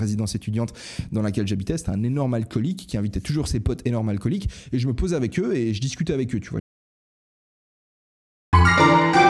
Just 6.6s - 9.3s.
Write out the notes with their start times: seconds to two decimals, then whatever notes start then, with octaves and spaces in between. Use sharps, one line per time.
8.53 F2 G#5 B5 C#7
8.65 D6 F6 A#6 C7
8.78 D3 E3 D5 A#5
9.13 C2 F3 F#4 G5 D6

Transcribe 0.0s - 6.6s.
résidence étudiante dans laquelle j'habitais. C'était un énorme alcoolique qui invitait toujours ses potes énormes alcooliques. Et je me posais avec eux et je discutais avec eux, tu vois.